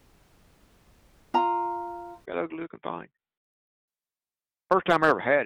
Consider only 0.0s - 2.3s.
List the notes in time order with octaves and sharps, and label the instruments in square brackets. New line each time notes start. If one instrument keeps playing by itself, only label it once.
[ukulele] F4 A#5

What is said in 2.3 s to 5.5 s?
that ugly looking thing. First time I ever had